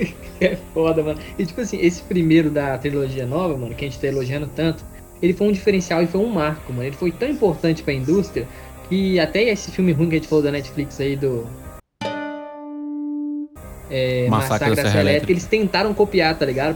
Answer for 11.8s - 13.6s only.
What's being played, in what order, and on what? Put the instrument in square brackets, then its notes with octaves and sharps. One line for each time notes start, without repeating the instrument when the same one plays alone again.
[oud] D4 D#5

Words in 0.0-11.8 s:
é foda, mano. E, tipo assim, esse primeiro da trilogia nova, mano, que a gente tá elogiando tanto ele foi um diferencial e foi um marco, mano. Ele foi tão importante para a indústria que até esse filme ruim que a gente falou da Netflix aí do